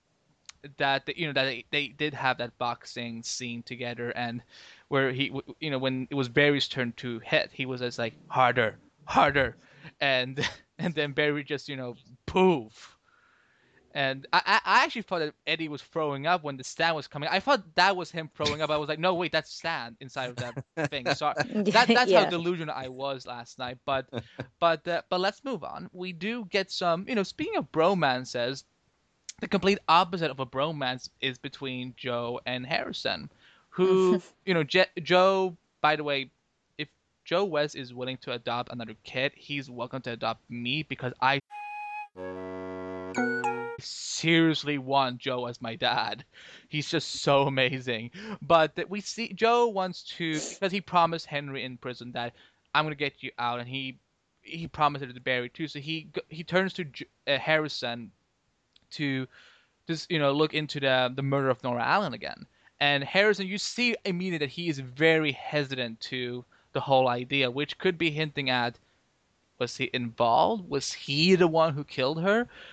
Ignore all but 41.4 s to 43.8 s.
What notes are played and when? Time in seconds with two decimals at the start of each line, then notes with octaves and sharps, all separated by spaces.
41.51 G#5
42.17 F#2 C#5
42.35 E5
43.15 B2 B3 A#4 F#6 C#7
43.44 A#4 G#5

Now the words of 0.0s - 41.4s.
That you know that they, they did have that boxing scene together, and where he, you know, when it was Barry's turn to hit, he was just like harder, harder, and and then Barry just you know poof, and I, I I actually thought that Eddie was throwing up when the stand was coming. I thought that was him throwing up. I was like, no, wait, that's stand inside of that thing. Sorry, that, that's Yeah. how delusional I was last night. But but uh, but let's move on. We do get some. You know, speaking of bromances, the complete opposite of a bromance is between Joe and Harrison, who you know Je- Joe. By the way, if Joe West is willing to adopt another kid, he's welcome to adopt me because I